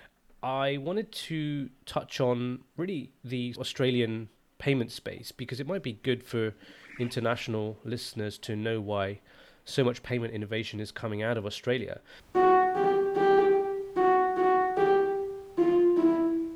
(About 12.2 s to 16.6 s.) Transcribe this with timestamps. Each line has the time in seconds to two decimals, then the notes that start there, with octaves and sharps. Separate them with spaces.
12.35 F#4
12.75 G4
13.16 G4
13.96 F#4
14.36 F#4
14.77 G4
15.57 F4
15.97 E4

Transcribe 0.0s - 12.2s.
I wanted to touch on really the Australian payment space because it might be good for international listeners to know why so much payment innovation is coming out of Australia.